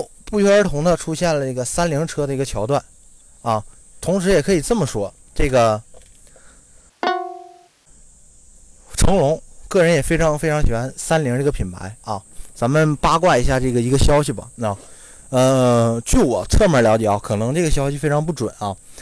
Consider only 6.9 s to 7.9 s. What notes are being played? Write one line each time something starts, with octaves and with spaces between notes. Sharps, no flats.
F4 F#4